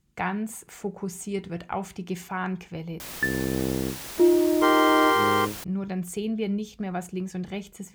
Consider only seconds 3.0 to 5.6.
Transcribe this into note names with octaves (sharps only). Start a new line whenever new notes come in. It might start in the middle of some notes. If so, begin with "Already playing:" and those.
C2 A6
D#4 F4
G4 A#4 C6
G#2